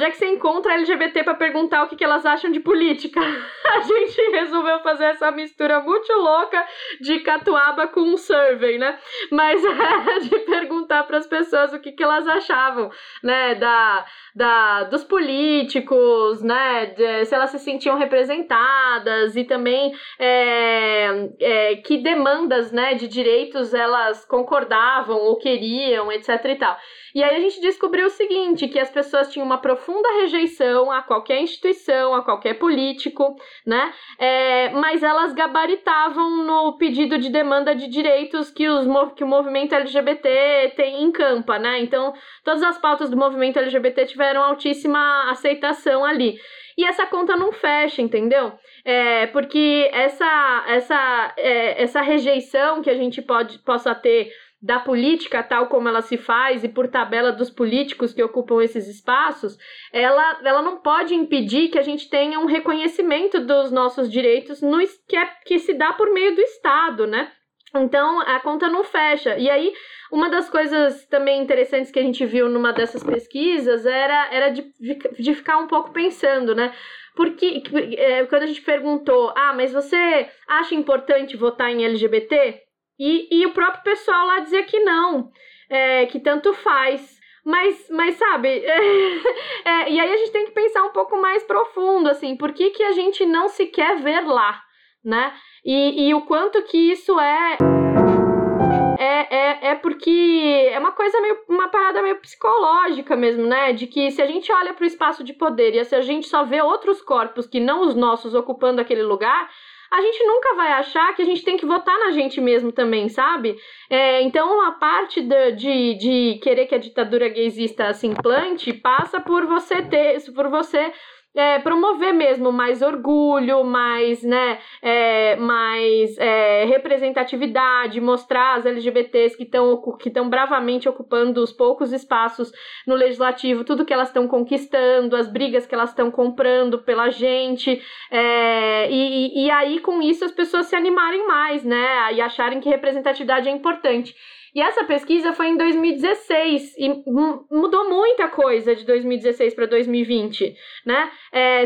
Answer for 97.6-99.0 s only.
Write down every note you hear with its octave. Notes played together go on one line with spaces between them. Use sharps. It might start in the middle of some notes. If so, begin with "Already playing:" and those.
Already playing: F#2 C#3 E3
C2 A#2 F#3 A3
F2 C#3 F3 G5
F#5
G5